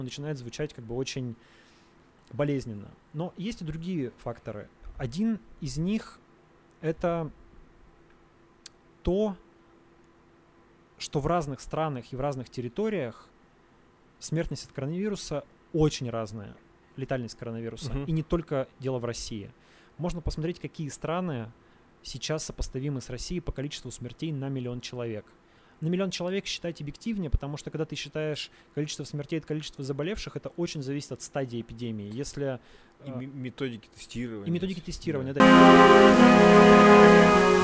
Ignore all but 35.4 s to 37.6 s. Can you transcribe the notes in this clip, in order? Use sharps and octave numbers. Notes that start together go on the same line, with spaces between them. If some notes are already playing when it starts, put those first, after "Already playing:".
Already playing: F3 G#3 C4
G4
F3 G#3 B3 G#4
F#3